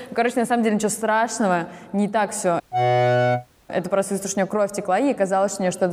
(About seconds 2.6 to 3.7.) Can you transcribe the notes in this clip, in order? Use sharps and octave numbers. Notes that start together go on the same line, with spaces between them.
B2 F#5